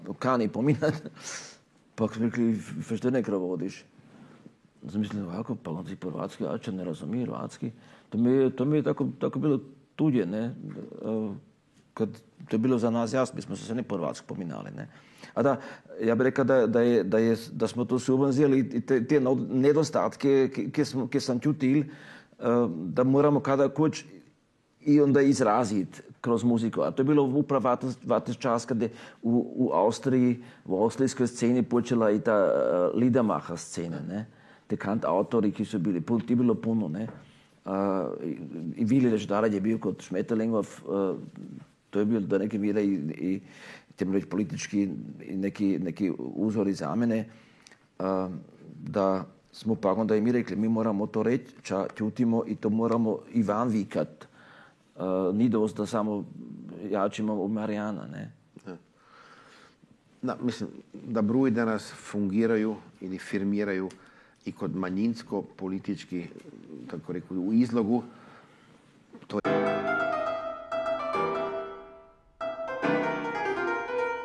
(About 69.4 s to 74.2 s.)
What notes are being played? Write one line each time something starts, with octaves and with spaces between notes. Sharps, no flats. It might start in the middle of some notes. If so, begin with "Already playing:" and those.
G#2 D#3 G3 B3 E5
E5
F5
E5
D#5
E5
E5
E5
D5
E3 G3 A#3 D5
E5
E5
C5
D#3 F#3 A3 D4 B4
A#4
A#4
G#4
G4
F4
A#4
B4
A#4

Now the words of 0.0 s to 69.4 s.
kani pominat, pa smo rekli, što ne vodiš? Sam mislio, ovako, pa on si Prvacki, ja će ne razumije Hrvatski. To mi je, to mi je tako, tako bilo tuđe, ne? Kad to je bilo za nas jasno, mi smo se ne Hrvatski pominali, ne? A da, ja bih rekao da, da, je, da, je, da smo to subvenzijali i te, te nedostatke, ki sam čutil, da moramo kada kuć i onda izraziti kroz muziku. A to je bilo upravo vatni čas kad je u, u Austriji, u austrijskoj sceni počela i ta uh, Liedermacher scena, ne? Te kant autori, ki su bili, ti bilo puno, ne? I Vili Leždarar je bil kot Šmetelingov, to je bil do neke mire i, i reći, politički neki, neki uzori za mene, da smo pa onda i mi rekli, mi moramo to reći, ča čutimo i to moramo i van vikat. Ni dost da samo jačimo u Marijana, ne? Da, mislim, da bruji danas fungiraju ili firmiraju i kod manjinsko-politički, tako reku, u izlogu, to